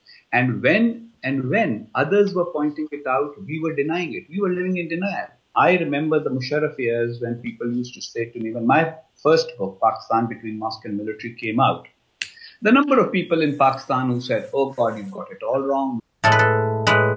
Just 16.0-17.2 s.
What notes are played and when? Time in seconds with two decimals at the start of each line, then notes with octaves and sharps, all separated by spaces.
16.24 A2 G#3 A4
16.32 B4
16.39 A4
16.87 A2 G#3 B4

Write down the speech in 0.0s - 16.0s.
And when and when others were pointing it out, we were denying it. We were living in denial. I remember the Musharraf years when people used to say to me, when my first book, Pakistan Between Mosque and Military, came out, the number of people in Pakistan who said, oh God, you've got it all wrong,